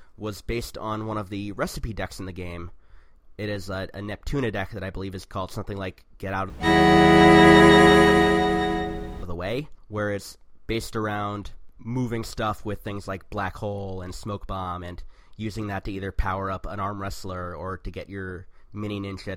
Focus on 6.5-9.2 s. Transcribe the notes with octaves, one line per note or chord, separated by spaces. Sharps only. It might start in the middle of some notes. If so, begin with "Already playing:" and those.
D#2 F#3 E4 G#4 F#5 A#6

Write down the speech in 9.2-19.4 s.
of the Way, where it's based around moving stuff with things like Black Hole and Smoke Bomb and using that to either power up an arm wrestler or to get your mini ninja